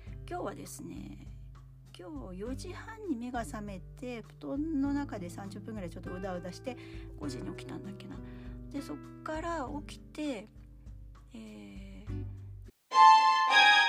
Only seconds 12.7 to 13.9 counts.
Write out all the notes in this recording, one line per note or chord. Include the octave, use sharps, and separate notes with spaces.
A5 C6
G5 G#5 A#5 D#6 G#6